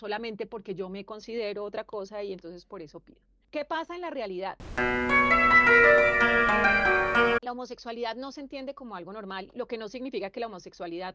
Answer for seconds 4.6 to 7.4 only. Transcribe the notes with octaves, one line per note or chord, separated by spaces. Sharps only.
B2
C#5
E5
B5
A#4
D5
D6
A#3
G#3
G5
F#3
A#3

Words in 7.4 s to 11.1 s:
La homosexualidad no se entiende como algo normal, lo que no significa que la homosexualidad